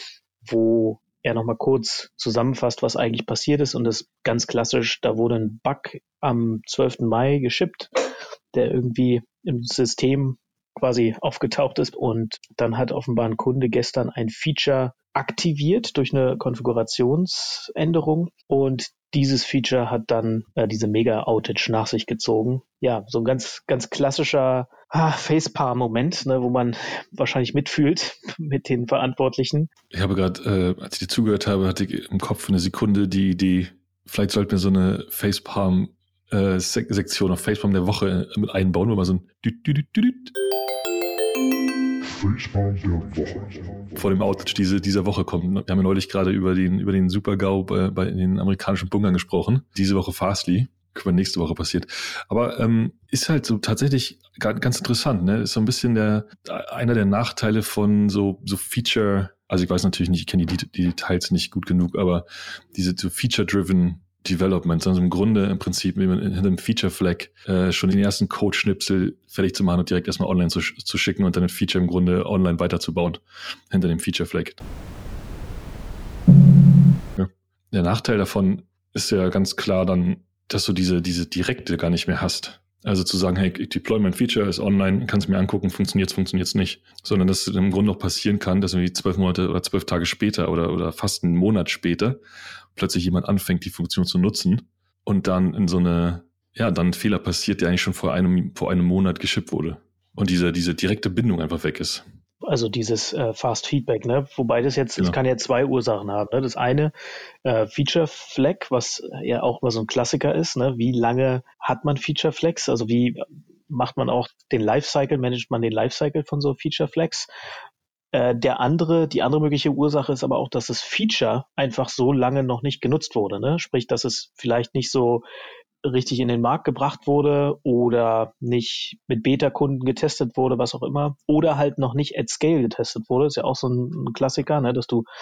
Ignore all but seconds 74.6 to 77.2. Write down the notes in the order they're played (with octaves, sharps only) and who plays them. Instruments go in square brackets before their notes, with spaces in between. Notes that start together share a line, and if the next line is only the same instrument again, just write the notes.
[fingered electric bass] C#3 F3 F#3 B3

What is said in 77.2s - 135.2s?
Ne? Der Nachteil davon ist ja ganz klar dann, dass du diese, diese Direkte gar nicht mehr hast. Also zu sagen, hey, deploy mein Feature, ist online, kannst mir angucken, funktioniert's, funktioniert's nicht. Sondern dass es im Grunde noch passieren kann, dass irgendwie zwölf Monate oder zwölf Tage später oder, oder fast einen Monat später plötzlich jemand anfängt, die Funktion zu nutzen und dann in so eine ja, dann ein Fehler passiert, der eigentlich schon vor einem, vor einem Monat geschippt wurde. Und diese, diese direkte Bindung einfach weg ist. Also dieses äh, Fast Feedback, ne? Wobei das jetzt, genau. das kann ja zwei Ursachen haben. Ne? Das eine äh, Feature Flag, was ja auch immer so ein Klassiker ist, ne? Wie lange hat man Feature Flags? Also wie macht man auch den Lifecycle, managt man den Lifecycle von so Feature Flags? Äh, der andere, die andere mögliche Ursache ist aber auch, dass das Feature einfach so lange noch nicht genutzt wurde. Ne? Sprich, dass es vielleicht nicht so richtig in den Markt gebracht wurde oder nicht mit Beta-Kunden getestet wurde, was auch immer, oder halt noch nicht at scale getestet wurde. ist ja auch so ein, Klassiker, ne, dass du